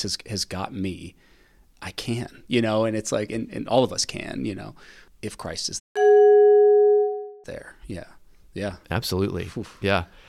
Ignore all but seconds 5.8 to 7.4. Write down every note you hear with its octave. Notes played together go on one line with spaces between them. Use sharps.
G#4 F#5